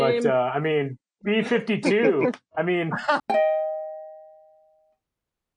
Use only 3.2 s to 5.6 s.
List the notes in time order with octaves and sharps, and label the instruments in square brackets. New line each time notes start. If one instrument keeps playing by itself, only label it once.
[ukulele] D#5 G5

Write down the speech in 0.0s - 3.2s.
But, uh, I mean, B52, I mean,